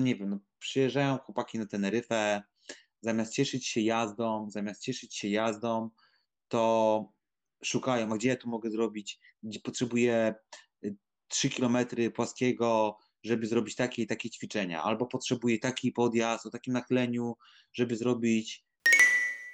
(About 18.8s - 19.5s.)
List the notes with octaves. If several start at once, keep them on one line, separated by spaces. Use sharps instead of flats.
A#6
C#7
B6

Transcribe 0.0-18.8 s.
nie wiem, no przyjeżdżają chłopaki na Teneryfę, zamiast cieszyć się jazdą, zamiast cieszyć się jazdą, to szukają, a gdzie ja tu mogę zrobić, gdzie potrzebuję 3 y, kilometry płaskiego, żeby zrobić takie i takie ćwiczenia, albo potrzebuję taki podjazd o takim nachyleniu, żeby zrobić